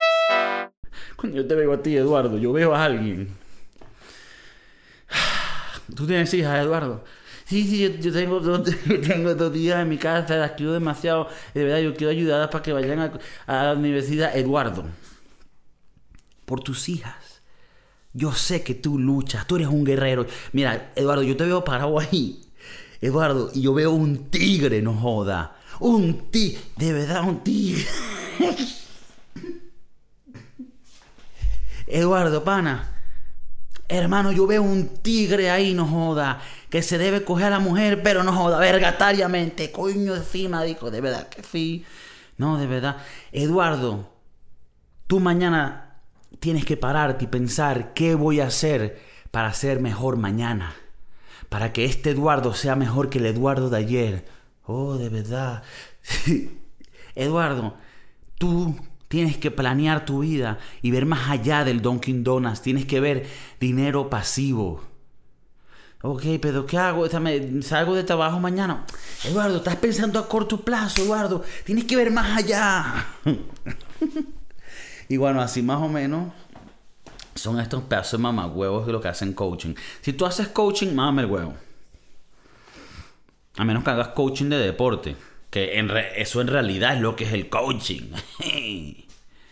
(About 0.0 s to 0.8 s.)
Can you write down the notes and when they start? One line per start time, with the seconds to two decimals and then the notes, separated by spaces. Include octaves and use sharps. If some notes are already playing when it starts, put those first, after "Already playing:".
Already playing: E5
0.28 G3 B3 F4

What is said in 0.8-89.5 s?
cuando yo te veo a ti, Eduardo, yo veo a alguien. Tú tienes hijas, Eduardo. Sí, sí, yo, tengo, dos, tengo dos días en mi casa, las quiero demasiado. De verdad, yo quiero ayudarlas para que vayan a, a la universidad. Eduardo, por tus hijas yo sé que tú luchas, tú eres un guerrero. Mira, Eduardo, yo te veo parado ahí. Eduardo, y yo veo un tigre, no joda. Un tigre, de verdad, un tigre. Eduardo, pana. Hermano, yo veo un tigre ahí, no joda. Que se debe coger a la mujer, pero no joda, vergatariamente. Coño encima, dijo, de verdad que sí. No, de verdad. Eduardo, tú mañana tienes que pararte y pensar qué voy a hacer para ser mejor mañana. Para que este Eduardo sea mejor que el Eduardo de ayer. Oh, de verdad. Eduardo, tú tienes que planear tu vida y ver más allá del Dunkin' Donuts. Tienes que ver dinero pasivo. Ok, pero ¿qué hago? ¿Salgo de trabajo mañana? Eduardo, estás pensando a corto plazo, Eduardo. Tienes que ver más allá. Y bueno, así más o menos son estos pedazos de mamagüevos de lo que hacen coaching. Si tú haces coaching, mámame el huevo. A menos que hagas coaching de deporte. Que eso en realidad es lo que es el coaching.